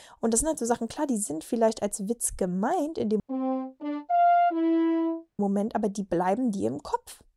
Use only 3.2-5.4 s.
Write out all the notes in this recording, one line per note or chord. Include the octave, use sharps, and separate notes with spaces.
C4
D4
F5
E4